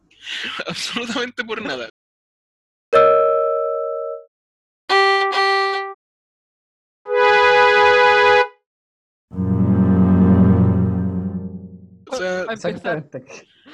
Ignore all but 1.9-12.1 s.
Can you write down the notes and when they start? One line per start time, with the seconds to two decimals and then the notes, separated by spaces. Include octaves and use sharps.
2.93 A#4 C#5 D#5 E6
4.89 G4
5.33 G4
7.08 G#4 B4
9.34 F#2 A#2 F3 G3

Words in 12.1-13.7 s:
O sea. Exactamente.